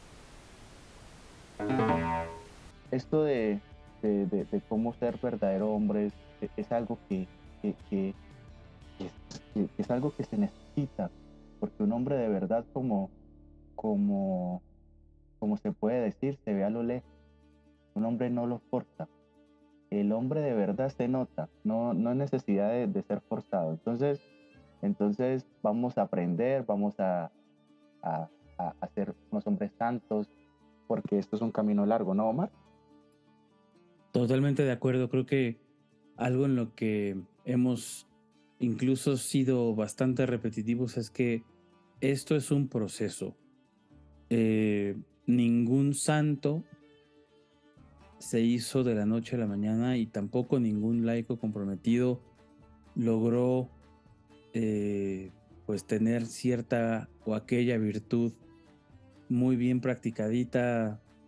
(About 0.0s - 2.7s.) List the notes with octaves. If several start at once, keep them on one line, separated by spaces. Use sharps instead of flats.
G#2
C3
A2
E2